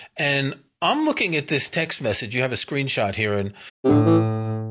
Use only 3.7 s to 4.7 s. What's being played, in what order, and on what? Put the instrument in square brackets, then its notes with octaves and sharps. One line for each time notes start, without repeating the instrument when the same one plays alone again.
[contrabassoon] C3
[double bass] A2 [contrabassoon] D3
[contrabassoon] E3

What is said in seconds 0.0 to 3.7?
and I'm looking at this text message. You have a screenshot here in,